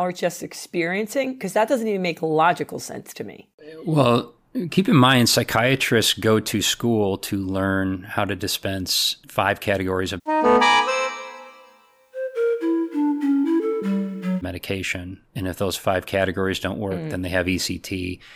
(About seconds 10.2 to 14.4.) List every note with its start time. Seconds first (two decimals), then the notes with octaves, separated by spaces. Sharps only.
10.27 D#4
10.43 A3 B3
10.61 G#5 A#5 B5 D6
10.88 C5 E6
12.14 C5
12.35 A#4
12.61 E4
12.93 D4
13.21 C#4
13.45 E4
13.62 A4
13.83 G3
14.22 F#3